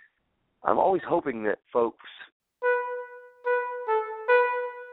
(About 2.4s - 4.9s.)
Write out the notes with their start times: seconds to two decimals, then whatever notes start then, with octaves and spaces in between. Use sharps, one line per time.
2.63 B4
3.45 B4
3.87 A4
4.28 B4